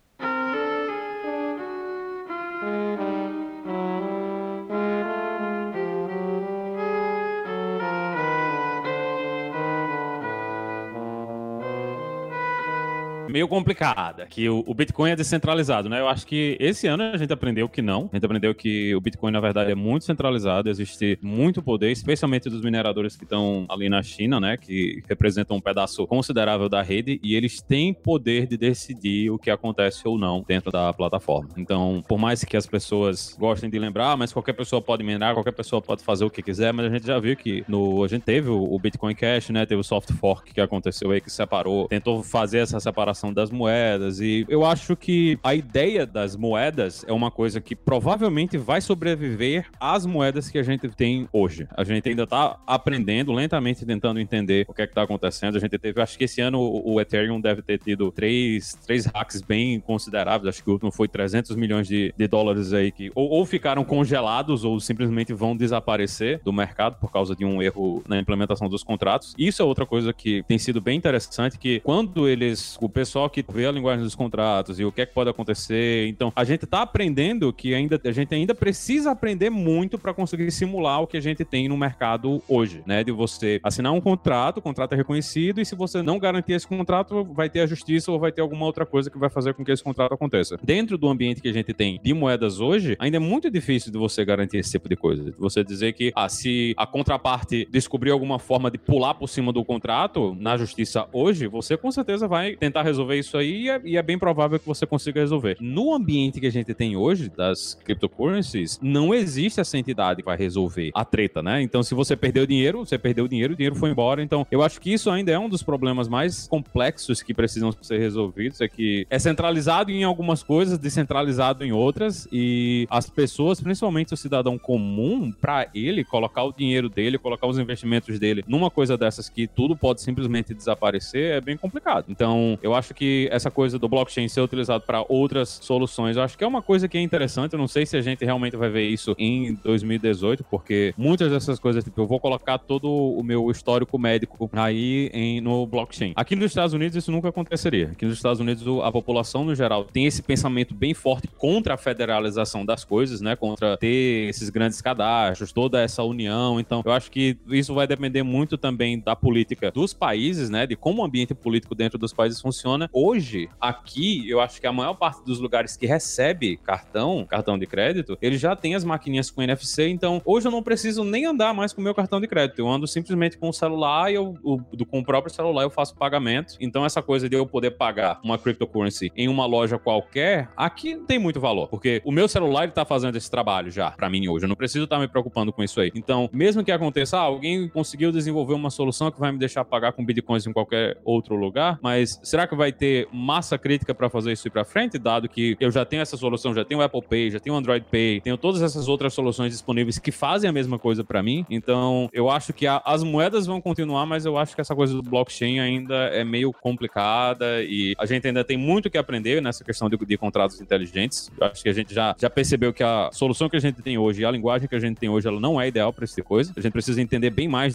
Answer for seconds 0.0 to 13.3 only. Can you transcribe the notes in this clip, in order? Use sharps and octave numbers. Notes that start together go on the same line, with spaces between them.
C4 A#4
D4 A4
G#4
D4
F#4
F4
G#3
G3 D#4
F#3 E4
G3
G#3 F4
A3
G#3
F3 G4
F#3 G4
G3
G#4
F#3 A4
F3 A#4
D#3 B4
D3
D3 C5
D3
D#3 B4
D3
A2 B4
A#2
A#2
B2 C5
D#3
B4
D#3